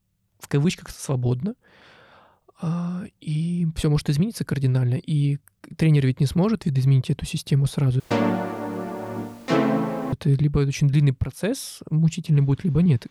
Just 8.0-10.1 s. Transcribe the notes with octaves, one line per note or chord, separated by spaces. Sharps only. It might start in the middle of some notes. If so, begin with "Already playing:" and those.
A2 F#3 A#3 D4
C#3 E3 A3 C4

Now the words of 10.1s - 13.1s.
Это либо очень длинный процесс, мучительный будет, либо нет.